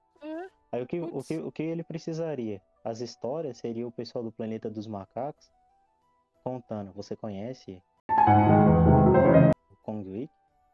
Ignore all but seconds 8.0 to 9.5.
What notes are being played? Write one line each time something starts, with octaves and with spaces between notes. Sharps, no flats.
A5
G#5
G#2 F#5
D#3 G#3
E2
C3 D#3 G#3
F#2
C5
C#3 E3 G#3 C#5
D#5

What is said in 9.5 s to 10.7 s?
o Kong Wick?